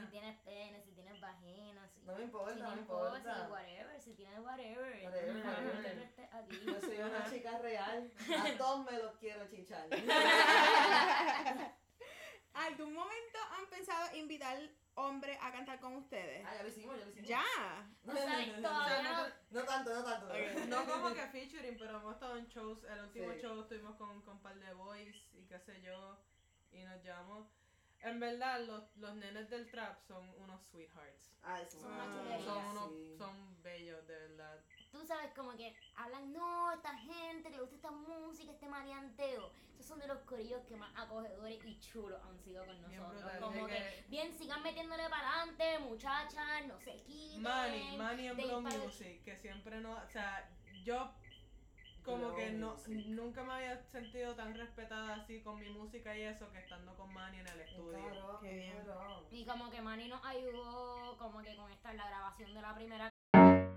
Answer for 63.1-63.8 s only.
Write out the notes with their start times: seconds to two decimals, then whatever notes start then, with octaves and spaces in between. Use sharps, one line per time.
63.34 F#2